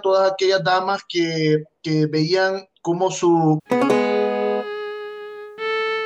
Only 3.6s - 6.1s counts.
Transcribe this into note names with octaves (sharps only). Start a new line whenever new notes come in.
B3 G#4
C#4
G#3 B3
A4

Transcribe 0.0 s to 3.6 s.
todas aquellas damas que, que veían cómo, su,